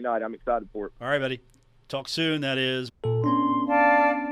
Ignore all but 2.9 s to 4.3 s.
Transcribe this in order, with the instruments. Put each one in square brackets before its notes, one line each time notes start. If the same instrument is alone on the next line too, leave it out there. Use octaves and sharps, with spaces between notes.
[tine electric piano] A#2 A4
[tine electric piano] B3 C#4 D4 [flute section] C6
[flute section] D5 F5 A5